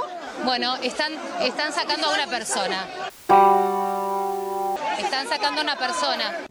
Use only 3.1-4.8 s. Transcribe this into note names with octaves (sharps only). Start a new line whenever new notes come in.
G3 F#4 F#5